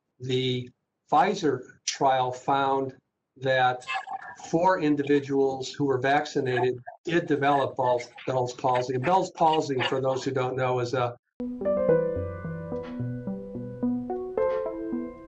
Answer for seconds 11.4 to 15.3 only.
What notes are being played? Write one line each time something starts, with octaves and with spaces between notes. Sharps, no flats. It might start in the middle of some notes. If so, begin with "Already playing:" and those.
Already playing: B3
G3 D5
C5
E3 B4
F#2
E3
B3
B2
G3
B2
B3
F#4
A4 C5
E4
B3